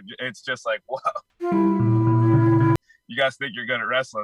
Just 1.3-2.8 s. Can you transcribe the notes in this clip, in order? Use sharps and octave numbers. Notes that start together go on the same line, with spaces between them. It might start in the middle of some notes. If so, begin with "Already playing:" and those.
F4
G3 E4
A#2
A#2
C#3
C#3